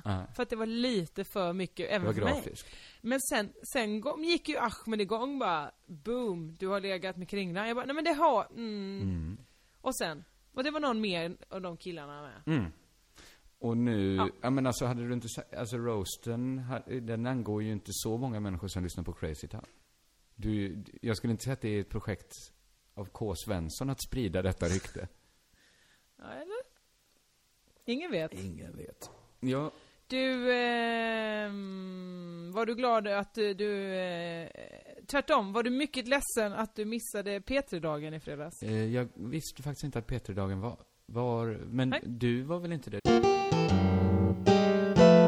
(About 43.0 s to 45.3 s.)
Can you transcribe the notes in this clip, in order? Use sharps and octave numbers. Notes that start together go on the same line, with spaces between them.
A#3 F4 F#4
G4
E3 A4
F#2 A2 G3
G3 G#3 G4 D#5
F3 A3 B4 E5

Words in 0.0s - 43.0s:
Ja. För att det var lite för mycket, även för mig. Men sen, sen gick ju Ahmed igång bara, boom, du har legat med Kringlan. Jag bara, nej men det har, mm. Och sen, och det var någon mer av de killarna med. Mm. Och nu, ja. Ja. men alltså hade du inte alltså roasten, den angår ju inte så många människor som lyssnar på Crazy Town. Du, jag skulle inte säga att det är ett projekt av K. Svensson att sprida detta rykte. Ja, eller? Ingen vet. Ingen vet. Ja, Du, ehm, var du glad att du, eh, tvärtom, var du mycket ledsen att du missade P3-dagen i fredags? eh, jag visste faktiskt inte att P3-dagen var, var, men Nej. du var väl inte det?